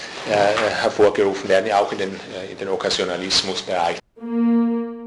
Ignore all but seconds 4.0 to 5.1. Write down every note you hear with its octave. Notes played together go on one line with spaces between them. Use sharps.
A#3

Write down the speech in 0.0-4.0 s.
hervorgerufen werden, auch in den, äh, in den Okkasionalismusbereich